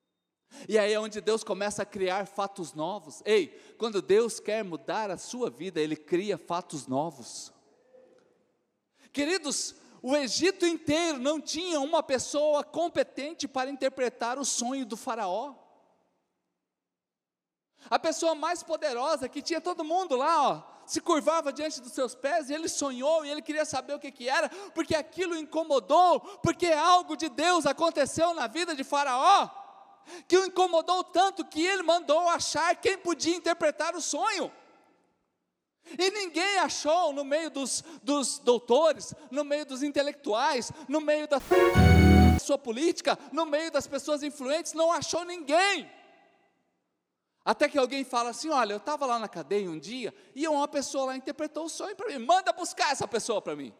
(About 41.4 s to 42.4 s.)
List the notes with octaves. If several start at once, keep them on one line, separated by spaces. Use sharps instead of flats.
F4 F#4 A#4 C#5
E2 G2 B2 F#5 C#7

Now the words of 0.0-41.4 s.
E aí é onde Deus começa a criar fatos novos. Ei, quando Deus quer mudar a sua vida, Ele cria fatos novos. Queridos, o Egito inteiro não tinha uma pessoa competente para interpretar o sonho do Faraó. A pessoa mais poderosa que tinha todo mundo lá, ó, se curvava diante dos seus pés e ele sonhou e ele queria saber o que, que era, porque aquilo incomodou, porque algo de Deus aconteceu na vida de Faraó que o incomodou tanto que ele mandou achar quem podia interpretar o sonho. E ninguém achou no meio dos, dos, doutores, no meio dos intelectuais, no meio da